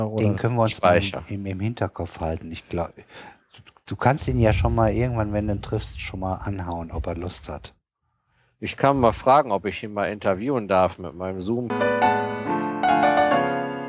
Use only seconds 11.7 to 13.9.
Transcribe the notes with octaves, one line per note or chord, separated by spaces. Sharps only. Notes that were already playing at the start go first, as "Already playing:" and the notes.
Already playing: A2 G#3 B3
B4 D5
A2 G#3 B3 F#5 A5
D3 F3 A3
F#5
D3 F3 A3 F5 G#5
D5 F#5
D5 F#5
C#3 F3 B3 C#5 F5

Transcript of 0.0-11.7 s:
auch, oder? Den können wir uns Speicher. im, im Hinterkopf halten. Ich glaube, du, du kannst ihn ja schon mal irgendwann, wenn du ihn triffst, schon mal anhauen, ob er Lust hat. Ich kann mal fragen, ob ich ihn mal interviewen darf mit meinem Zoom